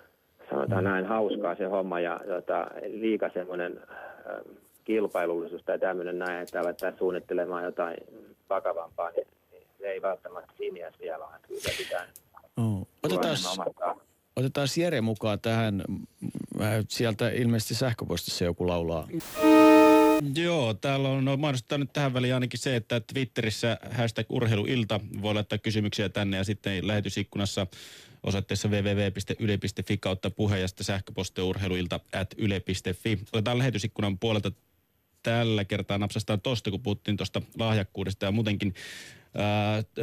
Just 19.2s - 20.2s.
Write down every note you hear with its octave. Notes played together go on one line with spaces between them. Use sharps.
D#4 A4 D#5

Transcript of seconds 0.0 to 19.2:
sanotaan näin hauskaa se homma ja tota, liika semmoinen kilpailullisuus tai tämmöinen näin, että alettaisiin suunnittelemaan jotain vakavampaa, niin, niin se ei välttämättä siinä vielä ole. Se pitää Oh. Otetaan, otetaan Jere mukaan tähän. Sieltä ilmeisesti sähköpostissa joku laulaa.